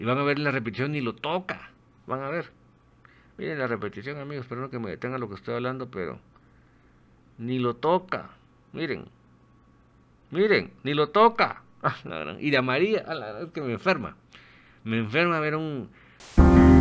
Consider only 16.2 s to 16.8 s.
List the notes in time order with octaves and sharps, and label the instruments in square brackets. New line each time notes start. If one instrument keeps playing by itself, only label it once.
[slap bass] D#2 D#3 G3 C4 [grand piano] F3
[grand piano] C3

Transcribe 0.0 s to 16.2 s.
Y van a ver la repetición y lo toca. Van a ver. Miren la repetición, amigos, espero que me detenga lo que estoy hablando, pero ni lo toca. Miren, Miren, ni lo toca. Ah, y de María, ah, es que me enferma. Me enferma ver un